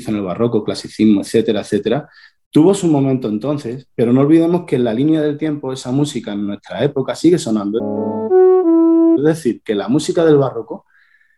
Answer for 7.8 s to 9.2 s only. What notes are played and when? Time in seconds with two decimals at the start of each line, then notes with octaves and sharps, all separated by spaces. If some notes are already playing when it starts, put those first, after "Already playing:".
Already playing: G#2 G#3 C#4
7.96 A3 A4
8.30 F#4
8.64 E4